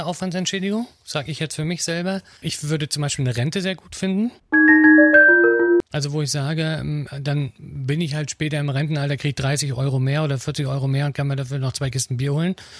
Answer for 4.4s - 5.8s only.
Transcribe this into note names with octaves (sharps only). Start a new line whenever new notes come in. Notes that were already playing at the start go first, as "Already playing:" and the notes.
D#4 G#6
D#4 A#6
D#4 G#6
D5
D5 G6
F4
A#4
F4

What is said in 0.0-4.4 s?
Aufwandsentschädigung, sage ich jetzt für mich selber. Ich würde zum Beispiel eine Rente sehr gut finden.